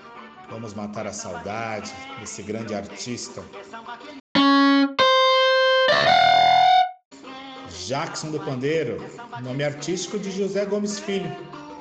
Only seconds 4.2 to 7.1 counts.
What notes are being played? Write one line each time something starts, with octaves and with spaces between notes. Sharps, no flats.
C#4
C5
D5 E5
F5 F#5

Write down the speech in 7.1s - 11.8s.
Jackson do Pandeiro, nome artístico de José Gomes Filho.